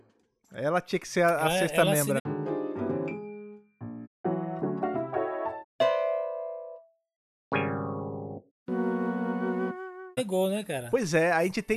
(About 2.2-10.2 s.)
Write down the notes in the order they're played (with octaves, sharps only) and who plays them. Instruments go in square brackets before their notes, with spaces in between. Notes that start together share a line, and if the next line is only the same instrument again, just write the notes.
[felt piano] D3 D#3 F#3 G#3
G3 D4 D#4 F4 G#4 C5
G2 F#3 G3 A#3 B3 E4
D3 E3 G3 C4 C#4
G#3 D7
A#1
[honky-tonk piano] E3 F#3 F#5
D3 F#3 A3 C#4
A3 D4 F#4 F5
C3 E4
E4 F#4 A4 C#5 D#5 G5
A5
[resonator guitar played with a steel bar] B4 C5 D5 [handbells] E5
[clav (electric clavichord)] G#1 C#3 G3 G#5
[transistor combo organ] F#3 B3 [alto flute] A#3 [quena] F#4